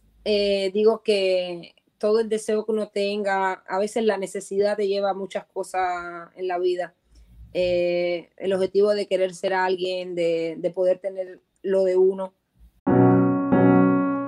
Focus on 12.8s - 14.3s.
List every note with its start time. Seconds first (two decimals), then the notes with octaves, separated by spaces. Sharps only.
12.87 B2 F#3 C#4
13.52 B2 F#3 C#4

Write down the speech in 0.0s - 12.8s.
eh, digo que todo el deseo que uno tenga, a veces la necesidad te lleva a muchas cosas en la vida eh, el objetivo de querer ser alguien, de, poder tener lo de uno.